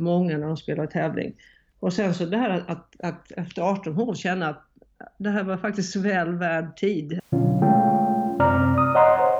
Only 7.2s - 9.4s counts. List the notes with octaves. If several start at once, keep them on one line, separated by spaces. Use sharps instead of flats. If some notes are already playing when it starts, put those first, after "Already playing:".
B2 D3 F#3 C#4 F4
G#3 A3 C#4 F4 G5
F#2 C3 C4 D5 A#5 F6
D#6
C#5 D#5 F#5 A#5 C6
C5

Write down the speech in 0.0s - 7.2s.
många när de spelar tävling. Och sen så det här att, att efter 18 hål känna att det här var faktiskt väl värd tid.